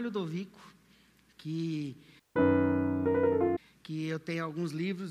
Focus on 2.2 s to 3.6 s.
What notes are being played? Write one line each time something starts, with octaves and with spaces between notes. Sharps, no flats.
F#2 D#3 B4
A#4
B4
A#4
A4
F4